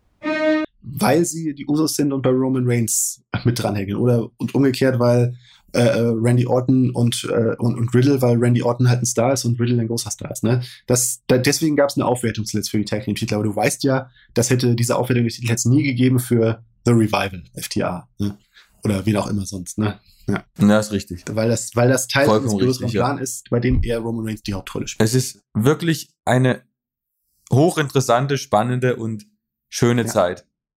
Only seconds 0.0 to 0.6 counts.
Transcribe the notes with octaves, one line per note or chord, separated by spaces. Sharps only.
D#4